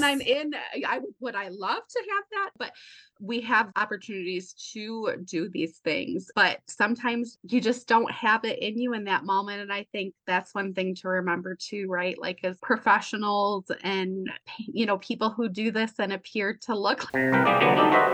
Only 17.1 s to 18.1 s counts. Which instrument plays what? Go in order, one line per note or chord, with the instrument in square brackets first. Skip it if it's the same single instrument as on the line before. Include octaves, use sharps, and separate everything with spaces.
[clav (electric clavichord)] C3
C2 A#4 B4 G5
G3 A#3 G#4 D5
D3 F3 F#3 B3
D4 D#4 G4 A4
F#4 B4 C5 D#5 E5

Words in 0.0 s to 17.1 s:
when I'm in, I would I love to have that, but we have opportunities to do these things, but sometimes you just don't have it in you in that moment. And I think that's one thing to remember too, right? Like as professionals and you know, people who do this and appear to look